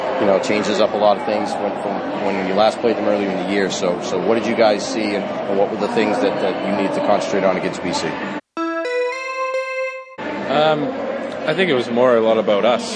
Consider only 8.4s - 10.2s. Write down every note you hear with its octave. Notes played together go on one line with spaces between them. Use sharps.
E4
B4
C5
C5